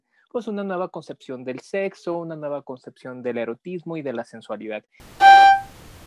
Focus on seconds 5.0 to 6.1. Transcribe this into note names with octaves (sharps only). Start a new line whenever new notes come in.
G5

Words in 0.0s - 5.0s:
pues una nueva concepción del sexo, una nueva concepción del erotismo y de la sensualidad.